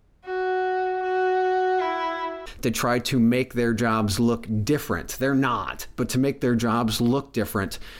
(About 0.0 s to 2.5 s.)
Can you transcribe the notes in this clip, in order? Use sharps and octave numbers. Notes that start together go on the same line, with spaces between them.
F#4
F#4
E4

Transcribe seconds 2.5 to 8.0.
to try to make their jobs look different. They're not, but to make their jobs look different